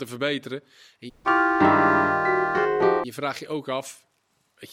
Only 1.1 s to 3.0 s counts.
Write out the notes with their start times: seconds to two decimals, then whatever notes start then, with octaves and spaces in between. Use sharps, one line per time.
1.26 E4 F4 G4 C#6 D6 F6
1.60 G2 D#3 G3 G#3 E5
2.25 F#4 B6
2.55 F#4 G#4 C5
2.80 F3 D#4 F#4 G4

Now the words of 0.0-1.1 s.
te verbeteren. En